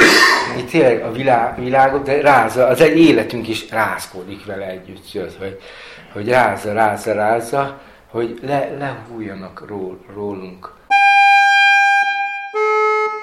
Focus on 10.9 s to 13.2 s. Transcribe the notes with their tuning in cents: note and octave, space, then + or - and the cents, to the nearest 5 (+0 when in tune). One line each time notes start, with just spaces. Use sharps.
G5 +35
A4 -45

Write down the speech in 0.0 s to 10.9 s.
így tényleg a világ, világot, de rázza, az egy életünk is rázkódik vele együtt, szóval, hogy, hogy rázza, rázza, rázza, hogy le, lehújjanak ról, rólunk